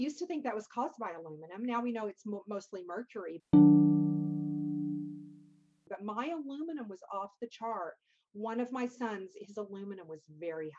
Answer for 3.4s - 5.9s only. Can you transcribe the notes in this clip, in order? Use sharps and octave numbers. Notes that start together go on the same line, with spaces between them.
D#3 F#3 D4